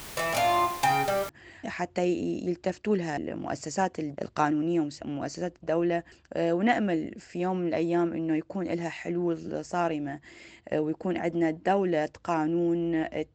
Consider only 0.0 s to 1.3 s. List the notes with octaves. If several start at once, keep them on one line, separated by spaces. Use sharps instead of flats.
E3 E4
A2 D4 F4
C#3 G5
G3